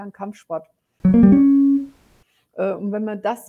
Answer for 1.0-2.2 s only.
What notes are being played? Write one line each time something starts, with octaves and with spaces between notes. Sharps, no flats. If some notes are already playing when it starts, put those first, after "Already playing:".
F#3
A#3
G3
C#4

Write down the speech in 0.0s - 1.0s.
Jahren Kampfsport.